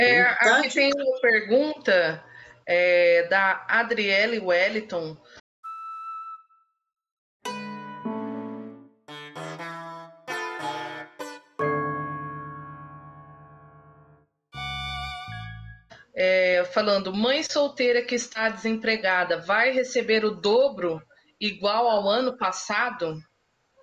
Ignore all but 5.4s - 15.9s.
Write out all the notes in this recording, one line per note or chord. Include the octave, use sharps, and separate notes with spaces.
E6
D3 G#3 B4
A#2 A3 C#4 D4
D3
D#2 B3
E3
B3 F4 A4
A#2 D3 D#4
D4 B4
G#1 D2 A4 D5 C#6 G#6 C7
C#2 F#5 D6
A1 G#6